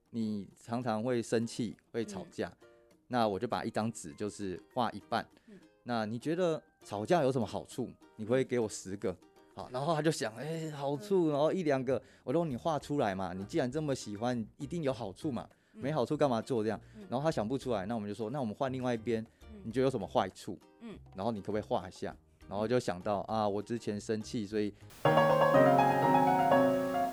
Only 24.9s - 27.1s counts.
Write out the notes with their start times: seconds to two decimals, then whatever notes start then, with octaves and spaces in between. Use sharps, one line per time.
25.05 D#3 C#5
25.08 A#3
25.17 C#5
25.29 C5
25.41 C#5
25.54 C#3 F#3 C4 D#5
25.66 F5
25.78 G#5
25.90 G#5
26.02 D#3 F#3 C4 A#5
26.14 G#5
26.27 F#5
26.39 F5
26.51 C3 F#3 C4 C#5
26.94 F5